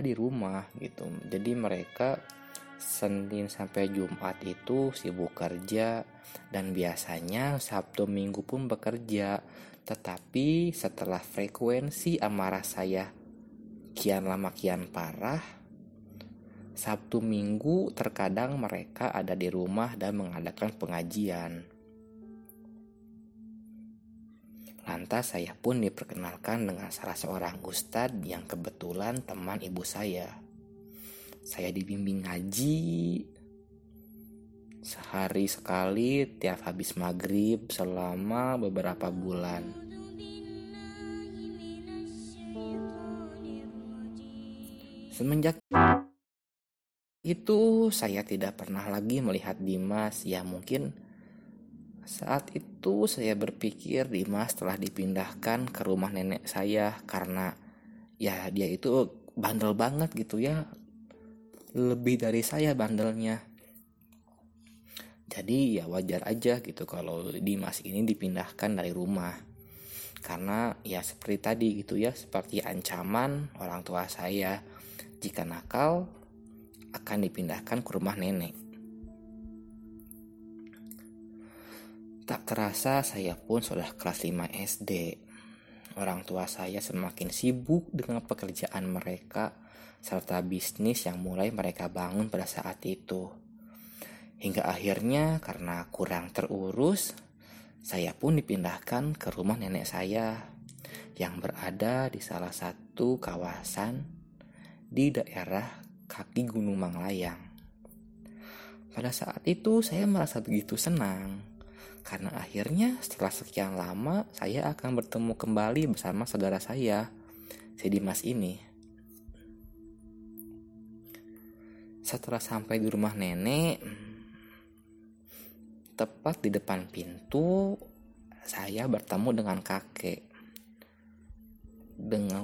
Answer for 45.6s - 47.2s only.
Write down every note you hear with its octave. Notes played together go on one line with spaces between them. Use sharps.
F#2 E3 B3 E4 G4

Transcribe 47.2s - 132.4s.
itu saya tidak pernah lagi melihat Dimas. Ya mungkin saat itu saya berpikir Dimas telah dipindahkan ke rumah nenek saya karena ya dia itu bandel banget gitu ya lebih dari saya bandelnya. Jadi ya wajar aja gitu kalau Dimas ini dipindahkan dari rumah. Karena ya seperti tadi gitu ya seperti ancaman orang tua saya. Jika nakal akan dipindahkan ke rumah nenek. Tak terasa saya pun sudah kelas 5 SD orang tua saya semakin sibuk dengan pekerjaan mereka serta bisnis yang mulai mereka bangun pada saat itu. Hingga akhirnya karena kurang terurus, saya pun dipindahkan ke rumah nenek saya yang berada di salah satu kawasan di daerah kaki Gunung Manglayang. Pada saat itu saya merasa begitu senang karena akhirnya setelah sekian lama saya akan bertemu kembali bersama saudara saya, si Dimas ini. Setelah sampai di rumah nenek, tepat di depan pintu, saya bertemu dengan kakek. Dengan